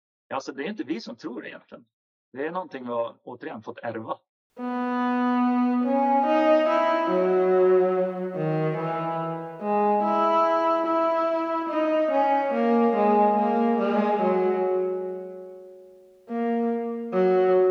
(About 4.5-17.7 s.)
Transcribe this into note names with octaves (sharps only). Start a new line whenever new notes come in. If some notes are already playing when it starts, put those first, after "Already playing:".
B3
C#4
D#4
E4
F#3
D#3
E3
G#3
E4
E4
D#4
C#4
A#3
G#3
A#3
G#3
F#3
A#3
F#3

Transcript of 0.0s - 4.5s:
Alltså det är inte vi som tror egentligen. Det är någonting vi har återigen fått ärva.